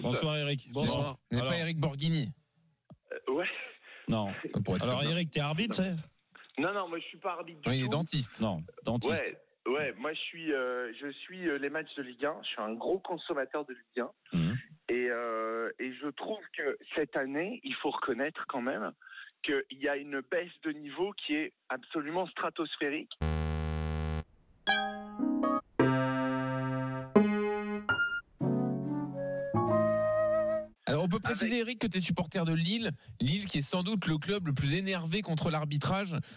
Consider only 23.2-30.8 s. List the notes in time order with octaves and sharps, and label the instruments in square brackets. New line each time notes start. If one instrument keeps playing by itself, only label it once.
[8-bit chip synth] D#2
[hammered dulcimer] G#3 [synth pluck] G5 G#6
[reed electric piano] B3 C#4 D#4
[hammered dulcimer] C#5 D#5 G#5
[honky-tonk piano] C3
G#3
F6
[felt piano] C#3 F#3 A3 [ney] B3
[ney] D4
C#5
[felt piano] A#1 G#5 C#6
[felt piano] A1 C6 [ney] D#5